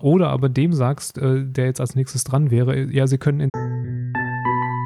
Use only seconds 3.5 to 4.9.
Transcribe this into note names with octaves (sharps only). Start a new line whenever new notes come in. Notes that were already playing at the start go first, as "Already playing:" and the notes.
B2 A4
B2
B2 A5
B2 B5
B5